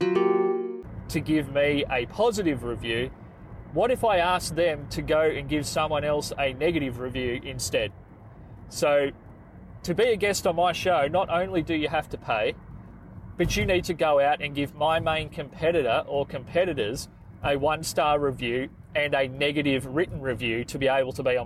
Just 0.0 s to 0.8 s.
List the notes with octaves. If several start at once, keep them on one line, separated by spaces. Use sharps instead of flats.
F#3 F4
A#3 G4